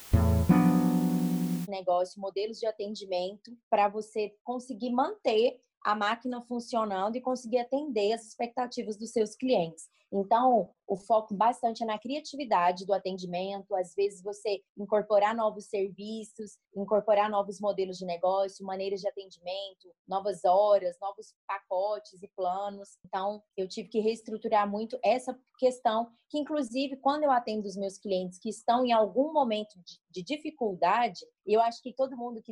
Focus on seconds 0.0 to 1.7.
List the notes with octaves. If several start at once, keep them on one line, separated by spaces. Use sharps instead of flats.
E2 A2
F3 F#3 B3 D4